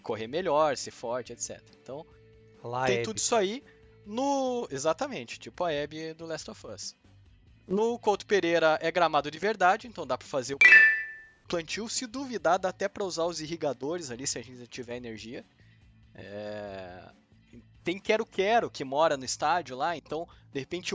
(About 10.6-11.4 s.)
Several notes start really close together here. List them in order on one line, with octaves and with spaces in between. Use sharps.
D7 B6 E7 A6